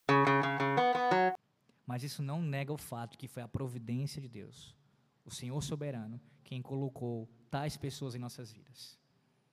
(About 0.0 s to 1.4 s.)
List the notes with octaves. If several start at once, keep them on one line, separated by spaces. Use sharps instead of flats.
C#3
C#3
C#3
C#3
B3
B3
F#3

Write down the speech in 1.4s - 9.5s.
mas isso não nega o fato que foi a providência de Deus, o Senhor soberano, quem colocou tais pessoas em nossas vidas.